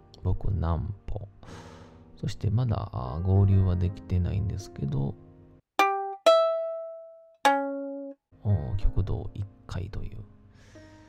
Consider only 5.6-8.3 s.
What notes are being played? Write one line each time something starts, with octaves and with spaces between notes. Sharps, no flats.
G4
E5
C#4